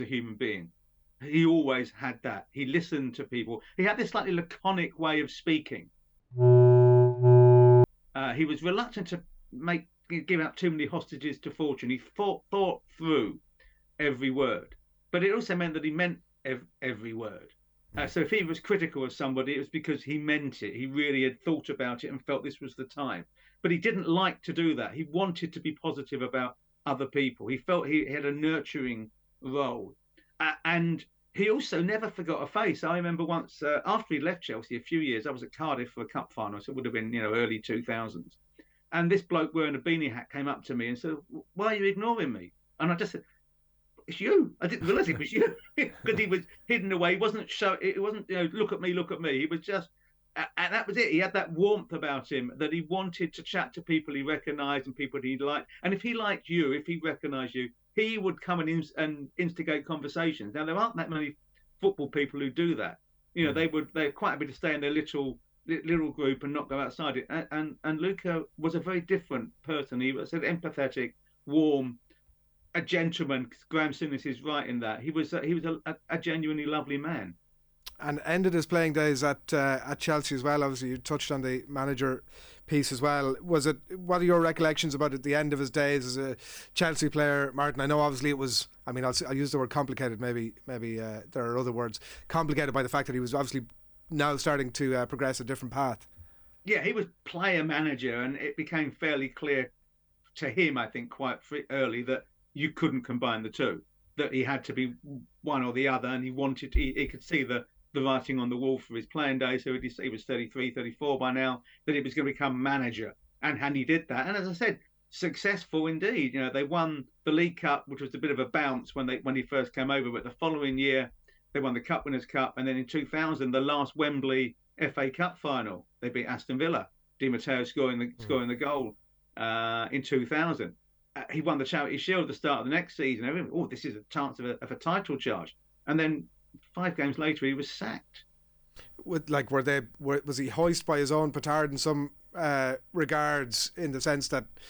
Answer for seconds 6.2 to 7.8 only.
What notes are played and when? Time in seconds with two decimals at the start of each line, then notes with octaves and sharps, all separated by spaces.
6.34 B2
7.17 B2